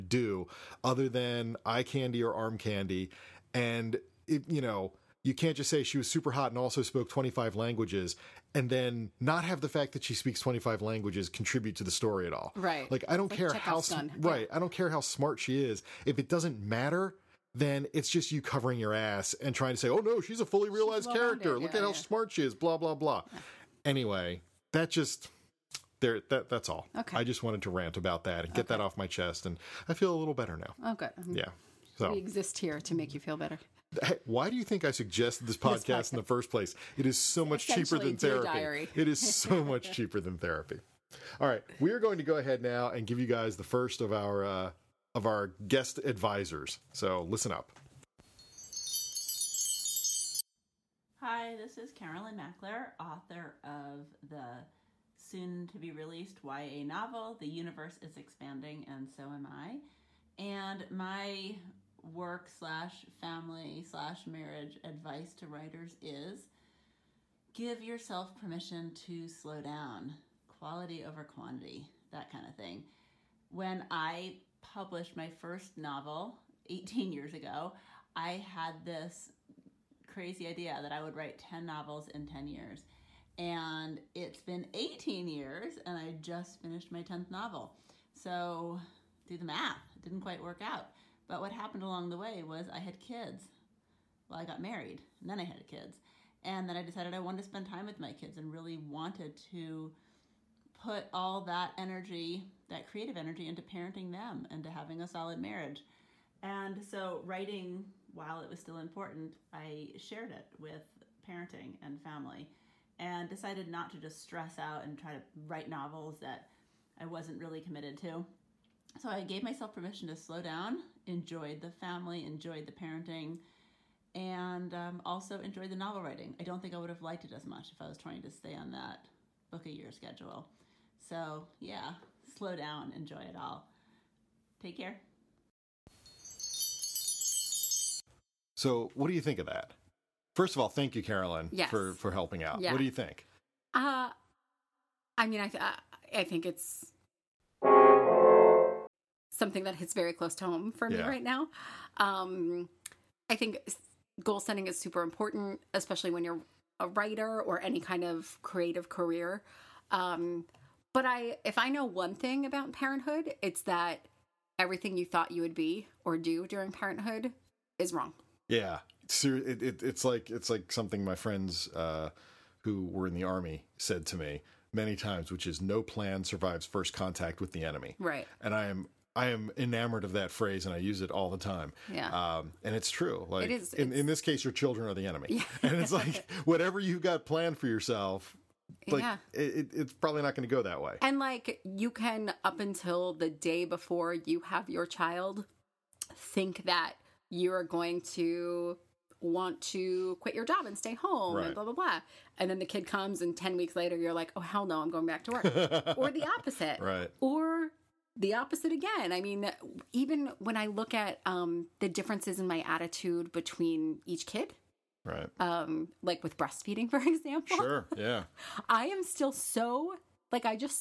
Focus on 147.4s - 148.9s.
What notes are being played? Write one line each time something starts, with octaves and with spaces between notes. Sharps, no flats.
C3 F#3 G#3 C#4 G#4
A1 F2 F#3 A3 C5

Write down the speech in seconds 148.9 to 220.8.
something that hits very close to home for me Yeah. right now. Um, I think goal setting is super important, especially when you're a writer or any kind of creative career. Um, but I, if I know one thing about parenthood, it's that everything you thought you would be or do during parenthood is wrong. Yeah, Ser- it, it, it's like it's like something my friends uh, who were in the army said to me many times, which is "No plan survives first contact with the enemy." Right. And I am I am enamored of that phrase, and I use it all the time. Yeah. Um, and it's true. Like It is. In, in this case, your children are the enemy, Yeah. and it's like whatever you've got planned for yourself, like Yeah. it, it- it's probably not going to go that way. And like you can up until the day before you have your child think that you're going to want to quit your job and stay home Right. and blah blah blah. And then the kid comes and 10 weeks later you're like, "Oh hell no, I'm going back to work." or the opposite. Right. Or the opposite again. I mean, even when I look at um the differences in my attitude between each kid, Right. um like with breastfeeding for example, Sure. Yeah. I am still so like I just